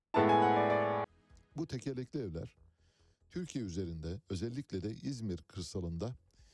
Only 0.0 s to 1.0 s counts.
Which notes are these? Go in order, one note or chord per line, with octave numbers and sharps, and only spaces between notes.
A2 G#3 B3 E4 A5
G#5
F#5
D5
D5